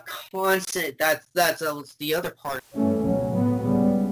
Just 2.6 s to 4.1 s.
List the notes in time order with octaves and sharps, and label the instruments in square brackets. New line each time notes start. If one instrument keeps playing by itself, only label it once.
[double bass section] G2 E3 A3 C#4
C#2 B2 F#3 C#4
A2 F#3 B3
C#2 C#3 G3 B3